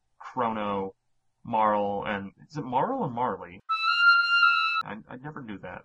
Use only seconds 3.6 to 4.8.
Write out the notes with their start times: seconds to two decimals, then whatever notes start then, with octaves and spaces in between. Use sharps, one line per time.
3.69 E6
3.88 F6
4.06 F6
4.21 F6
4.43 E6